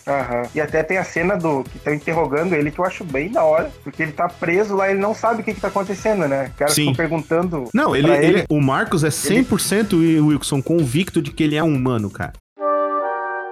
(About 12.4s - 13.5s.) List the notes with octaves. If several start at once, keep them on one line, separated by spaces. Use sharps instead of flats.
D4 G4 D5
F#4 A#4 D5 G5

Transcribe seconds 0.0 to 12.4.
Aham. E até tem a cena do que estão interrogando ele que eu acho bem da hora, porque ele tá preso lá, ele não sabe o que, que tá acontecendo, né? Os caras ficam perguntando Não, ele, pra ele- o Marcos é 100% Wilson convicto de que ele é um humano, cara.